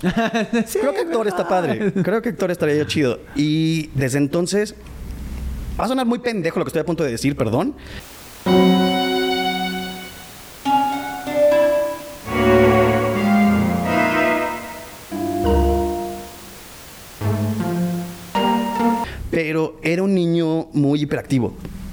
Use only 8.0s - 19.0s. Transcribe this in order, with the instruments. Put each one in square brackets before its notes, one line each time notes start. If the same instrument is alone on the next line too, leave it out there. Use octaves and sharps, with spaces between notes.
[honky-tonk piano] F#3 C4 B5 [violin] F#5
[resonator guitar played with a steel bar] C#4
F#5
D4
E4
[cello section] D2 A2 A#3 F#4 B4 C#5
G3 G#3 G4 F5
F2 A#2
A#3 D#4 F4 B4 E5
[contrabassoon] G2 [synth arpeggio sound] E4 [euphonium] F4
[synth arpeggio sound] C#2 A#5 [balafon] G3 A#4
[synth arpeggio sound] G#2 A3
F3
[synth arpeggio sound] G3 A#3 [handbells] A#5
[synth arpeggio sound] A#3 A4